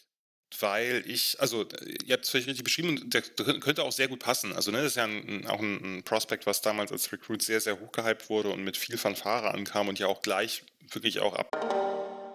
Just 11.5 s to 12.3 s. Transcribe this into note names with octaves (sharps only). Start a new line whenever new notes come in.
D#3
A#3
G3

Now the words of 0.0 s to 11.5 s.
weil ich, also ihr habt es völlig richtig beschrieben, der könnte auch sehr gut passen. Also ne, das ist ja ein, auch ein, ein, Prospect, was damals als Recruit sehr, sehr hochgehypt wurde und mit viel Fanfare ankam und ja auch gleich wirklich auch ab,